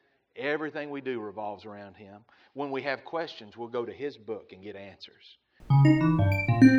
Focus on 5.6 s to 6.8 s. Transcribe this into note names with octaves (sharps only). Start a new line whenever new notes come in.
C#3
D#4
E3
G2
D7
A#2
C4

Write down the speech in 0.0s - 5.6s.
Everything we do revolves around Him. When we have questions, we'll go to His book and get answers.